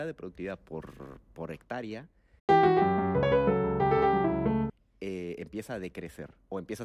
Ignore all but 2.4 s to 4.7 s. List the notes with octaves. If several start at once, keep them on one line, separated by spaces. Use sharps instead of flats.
E3 G4
E3 F#4
G4
F#2
F#2
C#2 B4
C#5
C#3 B4
F#3 A4
C#2
C#2 G4
A4
C#3
G4
F#3
E4
C#2
A3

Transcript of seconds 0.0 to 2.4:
de productividad por, por hectárea